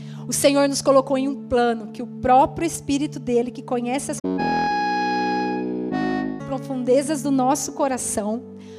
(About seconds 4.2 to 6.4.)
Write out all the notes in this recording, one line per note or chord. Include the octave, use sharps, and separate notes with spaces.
F#2
E1 G#5
B1
G#1 F#4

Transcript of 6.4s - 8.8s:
profundezas do nosso coração,